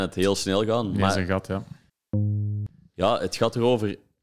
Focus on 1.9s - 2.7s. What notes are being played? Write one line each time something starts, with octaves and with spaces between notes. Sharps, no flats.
G#2